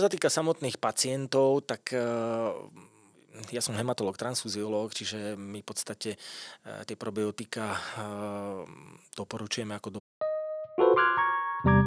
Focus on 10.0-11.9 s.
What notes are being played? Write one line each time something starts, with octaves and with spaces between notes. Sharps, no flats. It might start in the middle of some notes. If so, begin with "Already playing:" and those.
D#5
F4 F#4 A4 B4 C5
C6 D6 F6 F#6 G#6
A#5 C#6 G#6
E2 C3 G3 A#5 D6 G#6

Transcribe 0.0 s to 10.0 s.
sa týka samotných pacientov, tak ja som hematolog, transfuziológ, čiže my v podstate e, tie probiotika e, doporučujeme ako